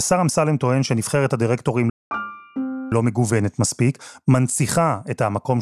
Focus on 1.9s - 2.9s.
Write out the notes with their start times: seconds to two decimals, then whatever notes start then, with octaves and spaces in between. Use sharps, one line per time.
2.11 D6 F6
2.56 C4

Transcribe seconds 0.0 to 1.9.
השר אמסלם טוען שנבחרת הדירקטורים